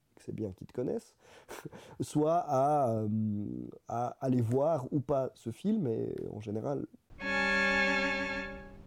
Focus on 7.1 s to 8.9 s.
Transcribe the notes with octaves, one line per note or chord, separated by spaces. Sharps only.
G3 C#4 G#5 A5 F6